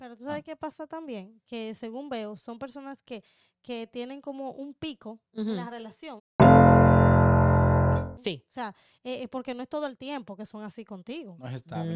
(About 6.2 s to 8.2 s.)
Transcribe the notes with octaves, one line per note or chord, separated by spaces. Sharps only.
F1 F2 F5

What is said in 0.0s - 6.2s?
Pero tú sabes qué pasa también, que según veo, son personas que, que tienen como un pico en la relación.